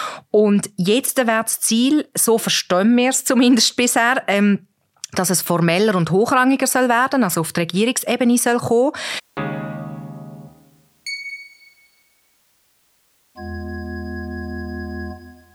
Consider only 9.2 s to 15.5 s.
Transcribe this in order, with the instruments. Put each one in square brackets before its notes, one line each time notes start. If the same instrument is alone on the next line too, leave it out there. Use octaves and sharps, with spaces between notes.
[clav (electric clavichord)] D#2 C#3 G#3
[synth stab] C#7
[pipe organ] E2 G#3 B3 F4 G#6